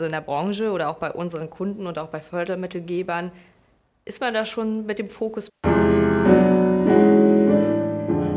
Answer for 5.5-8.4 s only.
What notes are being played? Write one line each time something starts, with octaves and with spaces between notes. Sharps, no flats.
E2 C3 F3 G#3
F#3 B3 D4 F#4
G#2 E3 G#3 C#4 F#4
A2 E3 A3 D4
F2 D3 F3 G#3